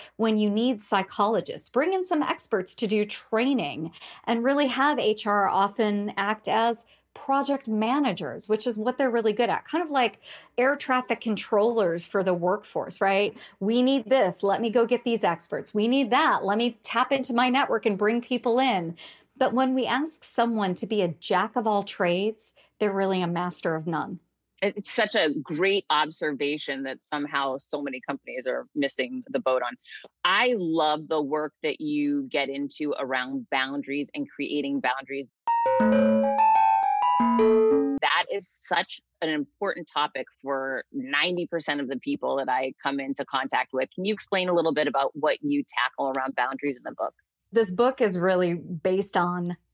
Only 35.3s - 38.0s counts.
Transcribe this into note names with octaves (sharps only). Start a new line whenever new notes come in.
A#5
C5
A3
C#5
G#5
A5
G5
G#5
B5
A#3
A4
C#4